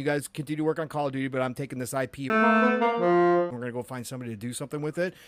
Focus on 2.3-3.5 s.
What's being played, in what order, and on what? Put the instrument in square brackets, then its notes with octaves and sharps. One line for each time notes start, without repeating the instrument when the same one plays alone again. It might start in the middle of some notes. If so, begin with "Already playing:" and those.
Already playing: [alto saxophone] A3
[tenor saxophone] A#3
B3
A#3
F3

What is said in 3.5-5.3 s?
we're gonna go find somebody to do something with it.